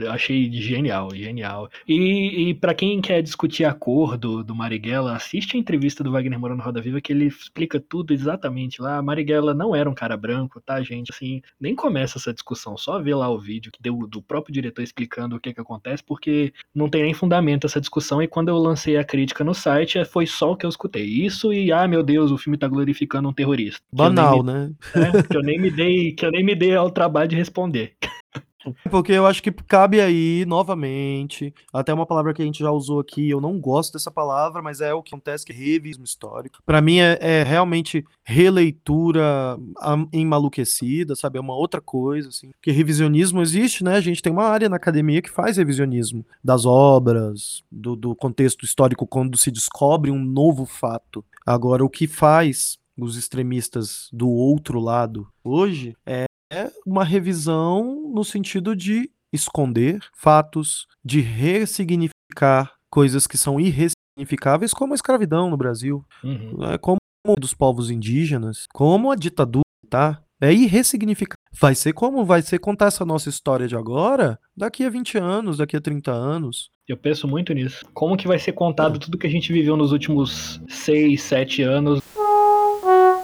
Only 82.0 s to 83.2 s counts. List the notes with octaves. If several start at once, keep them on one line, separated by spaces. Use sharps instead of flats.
G#4
F#4